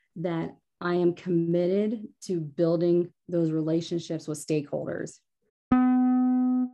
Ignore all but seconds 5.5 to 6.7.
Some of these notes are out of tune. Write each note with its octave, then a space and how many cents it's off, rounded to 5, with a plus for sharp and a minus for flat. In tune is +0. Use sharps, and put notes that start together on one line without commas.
B3 +40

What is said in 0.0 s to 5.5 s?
that I am committed to building those relationships with stakeholders,